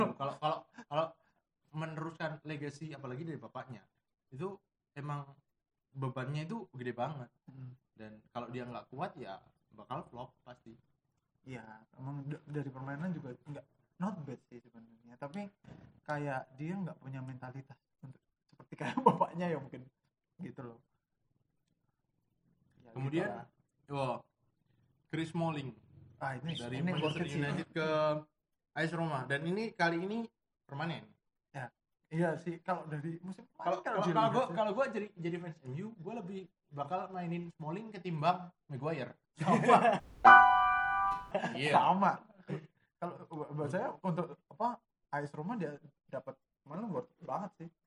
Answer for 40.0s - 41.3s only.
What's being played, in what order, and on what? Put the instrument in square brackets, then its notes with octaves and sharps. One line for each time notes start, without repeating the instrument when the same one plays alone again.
[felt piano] F#5 G5 B5 D6 F#6